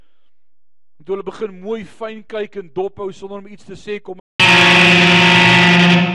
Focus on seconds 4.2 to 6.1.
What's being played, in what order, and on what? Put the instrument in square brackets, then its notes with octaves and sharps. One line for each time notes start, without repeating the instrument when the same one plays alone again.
[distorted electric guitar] F3 F#3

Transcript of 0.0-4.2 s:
En toe hulle begin mooi fyn kyk en dophou sonder om iets te sê, kom